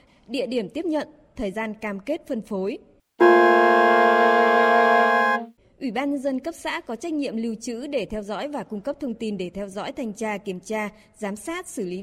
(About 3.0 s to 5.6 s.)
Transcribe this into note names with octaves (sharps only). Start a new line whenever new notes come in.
A3 A#3 F4 C5 G#5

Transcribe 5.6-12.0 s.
Ủy ban nhân dân cấp xã có trách nhiệm lưu trữ để theo dõi và cung cấp thông tin để theo dõi thanh tra, kiểm tra, giám sát, xử lý